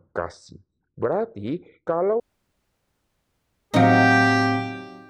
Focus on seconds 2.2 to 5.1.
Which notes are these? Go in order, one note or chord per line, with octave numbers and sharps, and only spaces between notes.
A2 F#3 C4 D#4 G4 F5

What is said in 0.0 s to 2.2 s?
kasih. Berarti kalau